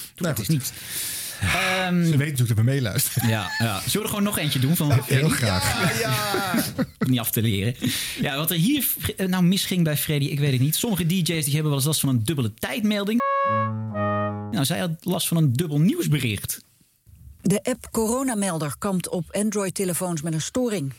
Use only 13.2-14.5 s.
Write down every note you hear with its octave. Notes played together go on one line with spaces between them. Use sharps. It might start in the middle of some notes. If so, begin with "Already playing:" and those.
Already playing: C#5
A2
G#2 D#5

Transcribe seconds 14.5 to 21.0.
Nou, zij had last van een dubbel nieuwsbericht. De app Coronamelder kampt op Android-telefoons met een storing.